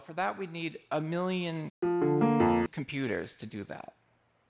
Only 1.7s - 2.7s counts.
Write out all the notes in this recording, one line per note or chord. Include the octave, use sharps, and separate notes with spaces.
F3
D3
A#3
F2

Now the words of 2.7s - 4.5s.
computers to do that.